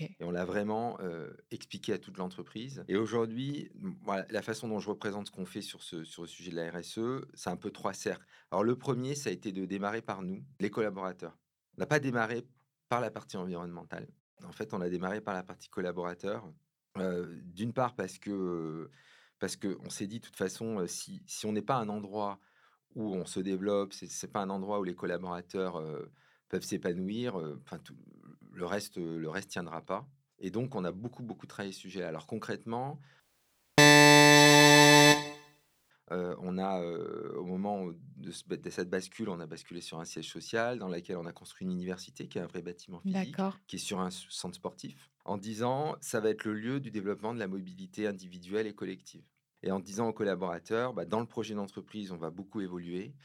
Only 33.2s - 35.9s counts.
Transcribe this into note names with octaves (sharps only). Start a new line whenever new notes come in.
D3 A5 B6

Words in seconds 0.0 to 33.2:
Et on l'a vraiment euh, expliqué à toute l'entreprise. Et aujourd'hui, voilà, la façon dont je représente ce qu'on fait sur, ce, sur le sujet de la RSE, c'est un peu trois cercles. Alors le premier, ça a été de démarrer par nous, les collaborateurs. On n'a pas démarré par la partie environnementale. En fait, on a démarré par la partie collaborateur. Euh, D'une part parce que parce qu'on s'est dit, de toute façon, si, si on n'est pas un endroit où on se développe, c'est pas un endroit où les collaborateurs euh, peuvent s'épanouir, enfin le reste le reste tiendra pas. Et donc on a beaucoup beaucoup travaillé ce sujet. Alors concrètement,